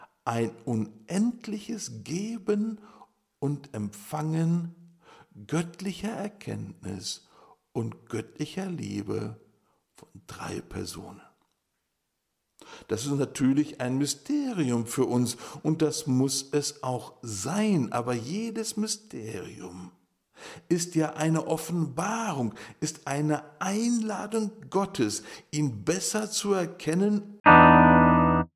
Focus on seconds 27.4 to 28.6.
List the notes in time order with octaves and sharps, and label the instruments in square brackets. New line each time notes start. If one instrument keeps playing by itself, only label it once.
[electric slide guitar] E2 B3 D4 D#4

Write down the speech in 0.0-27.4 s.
ein unendliches Geben und Empfangen göttlicher Erkenntnis und göttlicher Liebe von drei Personen. Das ist natürlich ein Mysterium für uns und das muss es auch sein, aber jedes Mysterium ist ja eine Offenbarung, ist eine Einladung Gottes, ihn besser zu erkennen